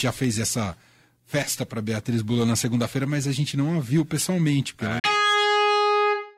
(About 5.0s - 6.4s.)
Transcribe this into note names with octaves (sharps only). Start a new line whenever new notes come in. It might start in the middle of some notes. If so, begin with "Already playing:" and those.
G#4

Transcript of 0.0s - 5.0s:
já fez essa festa para Beatriz Bula na segunda-feira, mas a gente não a viu pessoalmente, porque é. ela